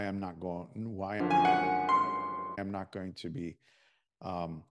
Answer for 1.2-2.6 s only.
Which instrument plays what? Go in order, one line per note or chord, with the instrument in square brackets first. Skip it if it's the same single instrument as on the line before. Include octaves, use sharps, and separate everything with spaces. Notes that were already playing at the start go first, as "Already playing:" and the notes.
Already playing: [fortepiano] F#2 D3 F3
G#5
F#5
C6